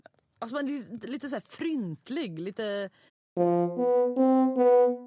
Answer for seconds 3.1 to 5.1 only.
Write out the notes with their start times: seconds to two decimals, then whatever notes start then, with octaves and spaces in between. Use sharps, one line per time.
3.37 F3
3.78 B3
4.17 C4
4.57 B3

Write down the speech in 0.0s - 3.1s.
Alltså man är lite, så här fryntlig, lite